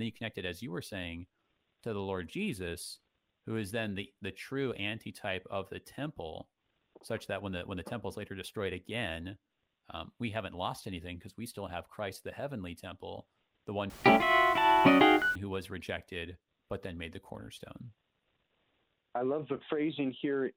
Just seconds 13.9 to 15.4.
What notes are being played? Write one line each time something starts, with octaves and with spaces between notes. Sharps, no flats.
G3 A3 C#4 E4 G4
F4 F#4 E5
E4 F#4 A5
F#3 C#4 D5 D#5
D#4 F#4 G#4 F5 G5
F#6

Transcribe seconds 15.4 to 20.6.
who was rejected but then made the cornerstone. I love the phrasing here